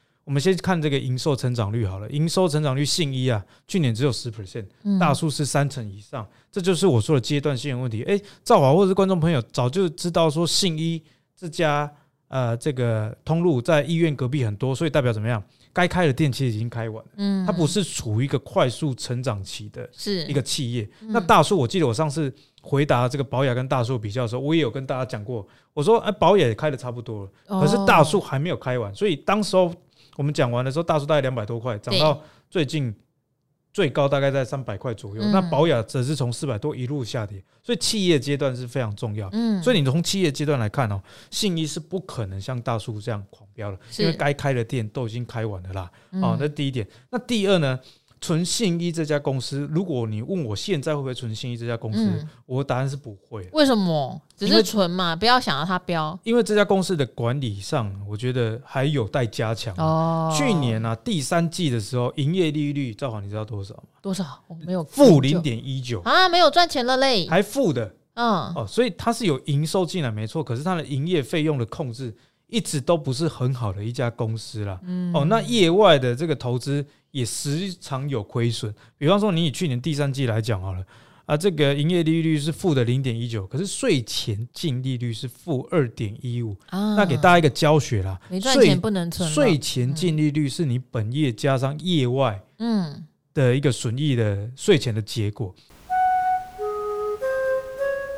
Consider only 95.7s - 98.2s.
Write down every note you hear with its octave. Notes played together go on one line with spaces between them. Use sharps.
F#5
G#4
C5
C#5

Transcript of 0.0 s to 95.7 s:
我们先看这个营收成长率好了，营收成长率信一啊，去年只有十 percent，大树是三成以上，这就是我说的阶段性的问题。诶，赵华或者是观众朋友早就知道说信一这家。呃，这个通路在医院隔壁很多，所以代表怎么样？该开的店其实已经开完了。嗯，它不是处于一个快速成长期的，是一个企业。那大树，我记得我上次回答这个保雅跟大树比较的时候，我也有跟大家讲过，我说哎，保雅也开的差不多了，可是大树还没有开完，所以当时候我们讲完的时候，大树大概两百多块，涨到最近。最高大概在三百块左右，那保雅则是从四百多一路下跌，所以企业阶段是非常重要。嗯，所以你从企业阶段来看哦，信一是不可能像大树这样狂飙的，因为该开的店都已经开完了啦。哦，那第一点，那第二呢？存信一这家公司，如果你问我现在会不会存信一这家公司，嗯、我的答案是不会。为什么？只是存嘛，不要想要它飙。因为这家公司的管理上，我觉得还有待加强。哦，去年啊，第三季的时候，营业利率，赵华你知道多少吗？多少？我没有负零点一九啊，没有赚钱了嘞，还负的。嗯，哦，所以它是有营收进来没错，可是它的营业费用的控制一直都不是很好的一家公司啦。嗯，哦，那业外的这个投资。也时常有亏损，比方说你以去年第三季来讲好了，啊，这个营业利率是负的零点一九，可是税前净利率是负二点一五，那给大家一个教学啦，没赚钱不能存，税前净利率是你本业加上业外嗯的一个损益的税前的结果，